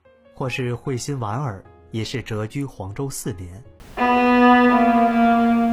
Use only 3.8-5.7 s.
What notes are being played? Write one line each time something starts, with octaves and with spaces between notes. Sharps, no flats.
B3
A#3
A#3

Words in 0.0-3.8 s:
或是会心莞尔，也是谪居黄州四年，